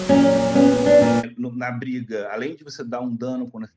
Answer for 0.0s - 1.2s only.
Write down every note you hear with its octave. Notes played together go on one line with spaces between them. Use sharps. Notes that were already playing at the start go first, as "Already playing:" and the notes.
Already playing: F#3
A#2 C#4
B3 C#4
D4
A#2